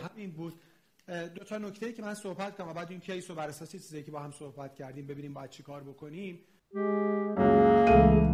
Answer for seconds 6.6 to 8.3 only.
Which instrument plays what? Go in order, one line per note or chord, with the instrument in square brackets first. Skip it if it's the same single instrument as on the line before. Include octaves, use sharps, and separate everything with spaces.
[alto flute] G#3 [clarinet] G4
[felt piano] C#2 F#2 [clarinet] A#3 [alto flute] G#4
[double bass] C#2 E3 [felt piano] A3 F5 D#7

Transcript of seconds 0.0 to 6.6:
همین بود. دو تا نکته که من صحبت کنم و بعد این case رو بر اساس چیزی که با هم صحبت کردیم ببینیم باید چی کار بکنیم.